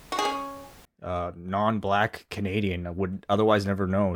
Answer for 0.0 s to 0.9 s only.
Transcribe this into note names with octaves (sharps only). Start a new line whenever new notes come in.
F#4
G#4
C#4